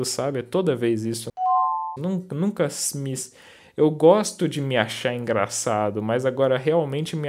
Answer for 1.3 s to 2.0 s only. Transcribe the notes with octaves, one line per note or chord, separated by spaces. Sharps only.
F#5
C6
A5